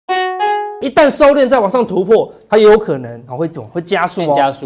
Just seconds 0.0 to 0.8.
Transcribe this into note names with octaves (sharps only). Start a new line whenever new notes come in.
F#4
G#4